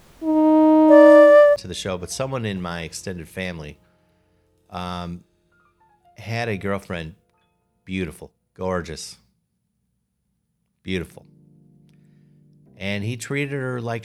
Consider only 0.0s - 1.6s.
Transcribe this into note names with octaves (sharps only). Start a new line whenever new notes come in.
D#4
D5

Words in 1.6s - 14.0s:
to the show, but someone in my extended family, um, had a girlfriend, beautiful, gorgeous, beautiful and he treated her like